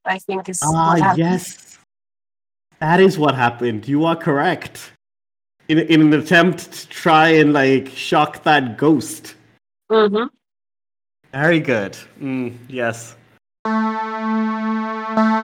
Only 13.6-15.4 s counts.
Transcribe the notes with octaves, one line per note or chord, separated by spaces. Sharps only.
A3
A3